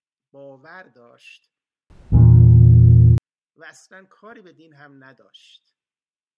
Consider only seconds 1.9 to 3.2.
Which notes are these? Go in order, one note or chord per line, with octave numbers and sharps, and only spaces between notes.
E2 A#2 D3